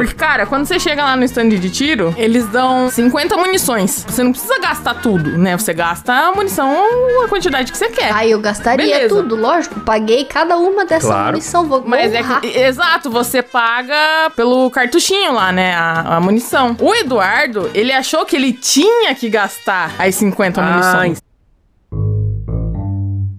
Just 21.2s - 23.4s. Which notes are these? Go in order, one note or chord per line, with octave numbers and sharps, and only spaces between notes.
G#1
A1
G2